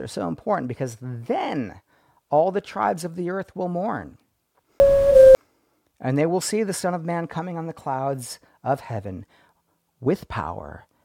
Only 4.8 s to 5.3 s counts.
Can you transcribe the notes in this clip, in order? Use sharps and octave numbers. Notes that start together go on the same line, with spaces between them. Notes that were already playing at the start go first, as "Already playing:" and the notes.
Already playing: C#5
C5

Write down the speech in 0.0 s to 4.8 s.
They're so important because then all the tribes of the earth will mourn.